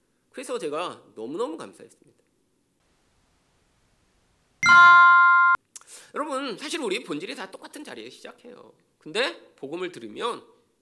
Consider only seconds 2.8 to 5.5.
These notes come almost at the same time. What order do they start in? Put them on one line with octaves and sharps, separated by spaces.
C7 F6 C6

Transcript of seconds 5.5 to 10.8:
여러분 사실 우리 본질이 다 똑같은 자리에 시작해요. 근데 복음을 들으면